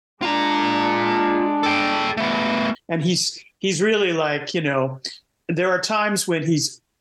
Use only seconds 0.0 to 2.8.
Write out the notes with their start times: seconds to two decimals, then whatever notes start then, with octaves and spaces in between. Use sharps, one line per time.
0.22 G#3 D4 F4 A#5
1.63 A4 G5
2.17 A3 B3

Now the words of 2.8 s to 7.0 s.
and he's he's really like you know, there are times when he's